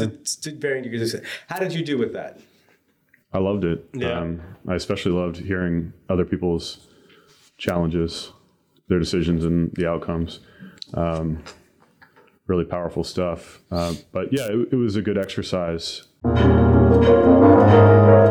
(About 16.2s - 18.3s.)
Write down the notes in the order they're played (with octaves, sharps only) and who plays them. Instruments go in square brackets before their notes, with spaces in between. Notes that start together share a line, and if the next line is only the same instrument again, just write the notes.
[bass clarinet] E2 [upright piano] A#2
[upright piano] G3 C#4
A#2
G3 C#4
A#3
F4 A#4 C#5
[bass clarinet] F2 [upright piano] A#3
[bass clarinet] G2 [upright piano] F4 A#4 C#5
[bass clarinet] G#2 [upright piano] G#3
[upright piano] E4 A#4 C#5
G#3
E4 A#4 C#5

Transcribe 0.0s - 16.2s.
it's, it's varying degrees. How did you do with that? I loved it. Yeah. Um, I especially loved hearing other people's challenges, their decisions, and the outcomes. Um, really powerful stuff. Uh, but yeah, it, it, was a good exercise.